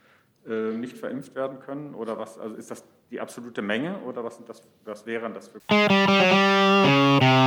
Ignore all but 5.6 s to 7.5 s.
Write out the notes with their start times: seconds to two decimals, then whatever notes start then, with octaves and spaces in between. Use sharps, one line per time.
5.71 G#3
5.90 G3
6.08 G3
6.20 F#3
6.31 G3
6.84 C#3
7.21 C3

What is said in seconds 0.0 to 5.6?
äh, nicht verimpft werden können? Oder was, also ist das die absolute Menge oder was, das, was wären das für